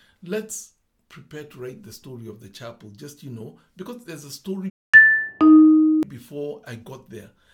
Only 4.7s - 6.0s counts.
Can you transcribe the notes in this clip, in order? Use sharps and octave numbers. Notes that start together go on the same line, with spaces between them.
A6
D#4